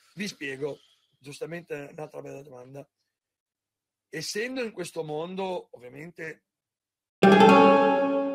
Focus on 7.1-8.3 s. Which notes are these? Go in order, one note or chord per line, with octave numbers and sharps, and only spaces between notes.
G3
G#4
A4
C#4